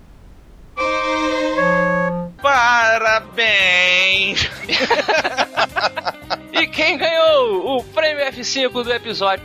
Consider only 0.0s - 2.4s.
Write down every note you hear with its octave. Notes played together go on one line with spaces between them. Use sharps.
D#4 C5 D6
F3 C#5